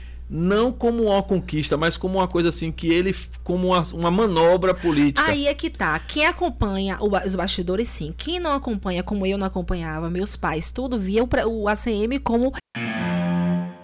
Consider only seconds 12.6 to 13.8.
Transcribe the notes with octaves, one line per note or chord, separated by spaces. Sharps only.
A#2
A2
F2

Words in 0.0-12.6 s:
não como uma conquista, mas como uma coisa assim que ele, como uma, uma manobra política. Aí é que tá. Quem acompanha o os bastidores, sim. Quem não acompanha, como eu não acompanhava, meus pais, tudo via o, o ACM como